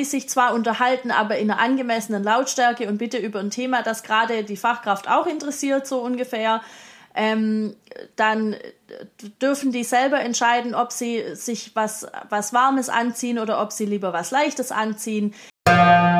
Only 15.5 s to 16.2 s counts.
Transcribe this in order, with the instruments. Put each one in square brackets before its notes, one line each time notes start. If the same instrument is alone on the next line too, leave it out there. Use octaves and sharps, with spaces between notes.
[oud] F3